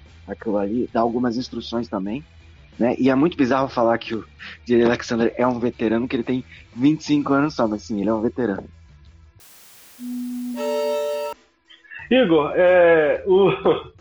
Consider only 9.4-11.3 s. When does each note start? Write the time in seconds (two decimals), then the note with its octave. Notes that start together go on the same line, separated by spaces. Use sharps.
9.99 B3
10.56 A4 D5 A#5